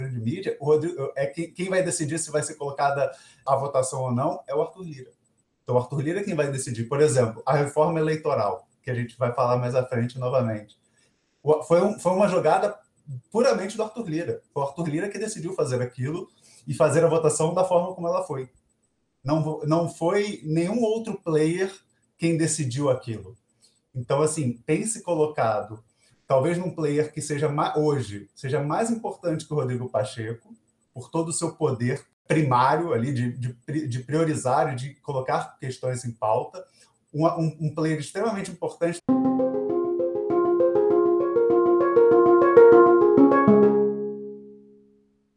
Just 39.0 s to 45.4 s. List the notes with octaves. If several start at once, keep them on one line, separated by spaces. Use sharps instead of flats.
C4
C4
C5
G#4
F4
F4
C5
G#4
F4
F4
C5
G#4
F4
F4
C#5
A#4
F4
F4
C#5
A#4
F4
F4
C#5
A#4
F4
F4
G#4
C#4
C#5
G#3
G#4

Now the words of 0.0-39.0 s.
grande mídia, Rodrigo, é quem vai decidir se vai ser colocada a votação ou não é o Arthur Lira. Então, o Arthur Lira é quem vai decidir. Por exemplo, a reforma eleitoral, que a gente vai falar mais à frente novamente. Foi, um, foi uma jogada puramente do Arthur Lira. Foi o Arthur Lira que decidiu fazer aquilo e fazer a votação da forma como ela foi. Não, não foi nenhum outro player quem decidiu aquilo. Então, assim, tem se colocado, talvez num player que seja hoje, seja mais importante que o Rodrigo Pacheco, por todo o seu poder primário ali de, de, de priorizar e de colocar questões em pauta. Um, um, um, player extremamente importante